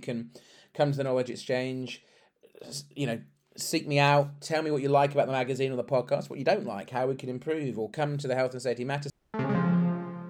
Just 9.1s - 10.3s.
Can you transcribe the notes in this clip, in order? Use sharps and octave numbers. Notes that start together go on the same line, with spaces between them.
A3
C3
C#3
G#3
F3